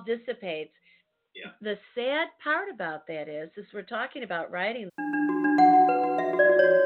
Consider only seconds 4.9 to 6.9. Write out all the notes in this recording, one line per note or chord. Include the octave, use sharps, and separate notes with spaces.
D4
D4
F#4
D4
F#4 F#5
F#4
B4
F#4
F#4 E5
F#4
D5
F#4
C#5
F#4